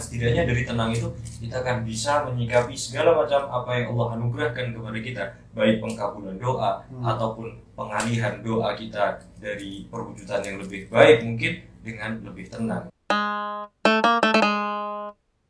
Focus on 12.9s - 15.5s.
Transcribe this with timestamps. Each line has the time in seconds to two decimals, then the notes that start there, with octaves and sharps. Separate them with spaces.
13.10 G#3
13.85 A3
14.04 A#3
14.23 A3
14.34 A3
14.42 G#3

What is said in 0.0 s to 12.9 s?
Setidaknya dari tenang itu kita akan bisa menyikapi segala macam apa yang Allah anugerahkan kepada kita. Baik pengkabulan doa Hmm. ataupun pengalihan doa kita dari perwujudan yang lebih baik mungkin dengan lebih tenang.